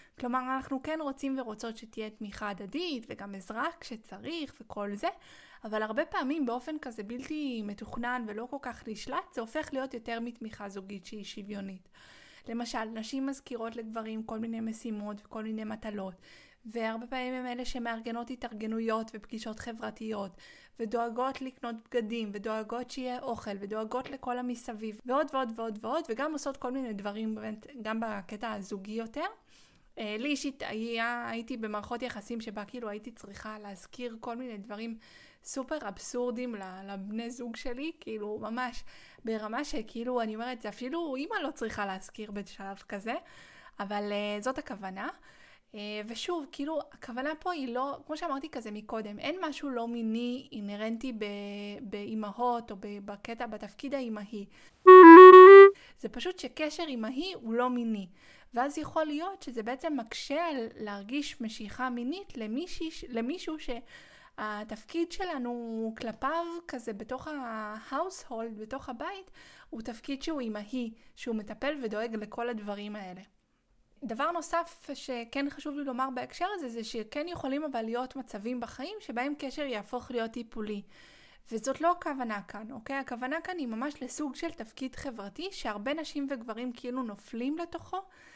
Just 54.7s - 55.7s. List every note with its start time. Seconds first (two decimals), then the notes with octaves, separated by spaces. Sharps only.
54.87 F#4
55.03 E4
55.17 F#4
55.32 F#4
55.48 G4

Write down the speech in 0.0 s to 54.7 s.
כלומר, אנחנו כן רוצים ורוצות שתהיה תמיכה הדדית וגם עזרה כשצריך וכל זה, אבל הרבה פעמים באופן כזה בלתי מתוכנן ולא כל כך נשלט, זה הופך להיות יותר מתמיכה זוגית שהיא שוויונית. למשל, נשים מזכירות לגברים כל מיני משימות וכל מיני מטלות, והרבה פעמים הם אלה שמארגנות התארגנויות ופגישות חברתיות, ודואגות לקנות בגדים, ודואגות שיהיה אוכל, ודואגות לכל המסביב, ועוד ועוד ועוד ועוד, וגם עושות כל מיני דברים באמת, גם בקטע הזוגי יותר. אה, לי אישית היה, הייתי במערכות יחסים שבה כאילו הייתי צריכה להזכיר כל מיני דברים סופר אבסורדים לבני זוג שלי, כאילו ממש ברמה שכאילו אני אומרת, אפילו אימא לא צריכה להזכיר בשלב כזה, אבל uh, זאת הכוונה. Uh, ושוב, כאילו, הכוונה פה היא לא, כמו שאמרתי כזה מקודם, אין משהו לא מיני אינהרנטי באימהות או בקטע, בתפקיד האימהי.